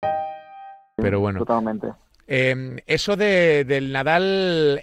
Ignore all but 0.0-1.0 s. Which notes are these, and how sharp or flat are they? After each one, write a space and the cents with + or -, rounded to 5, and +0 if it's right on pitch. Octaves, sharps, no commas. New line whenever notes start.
D#5 +0 G5 +0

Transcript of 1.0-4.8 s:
pero bueno. Totalmente. Em, eso de, del Nadal